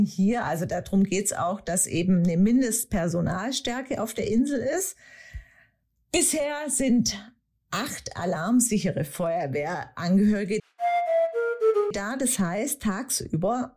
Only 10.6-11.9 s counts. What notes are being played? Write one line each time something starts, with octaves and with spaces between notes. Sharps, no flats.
F5
E5
A#4
A4
G#4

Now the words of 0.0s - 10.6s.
hier, also darum geht es auch, dass eben eine Mindestpersonalstärke auf der Insel ist. Bisher sind acht alarmsichere Feuerwehrangehörige